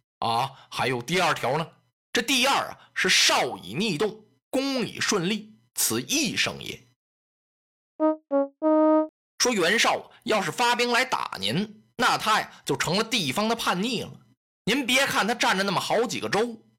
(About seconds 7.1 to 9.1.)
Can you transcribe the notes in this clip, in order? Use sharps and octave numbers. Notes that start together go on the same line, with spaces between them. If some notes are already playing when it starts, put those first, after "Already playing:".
D#4
C#4
D#4